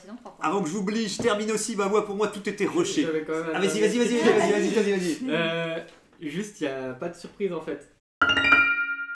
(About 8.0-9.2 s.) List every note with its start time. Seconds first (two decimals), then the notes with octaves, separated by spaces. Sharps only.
8.22 F6
8.29 F7
8.37 A#6
8.44 D7
8.52 F6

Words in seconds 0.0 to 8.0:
saison 3. Quoi. Avant que j'oublie, je termine aussi. Bah, moi, pour moi, tout était rushé. Ah, vas-y, vas-y, vas-y, vas-y, vas-y, vas-y, vas-y. Euh, juste, il n'y a pas de surprise en fait.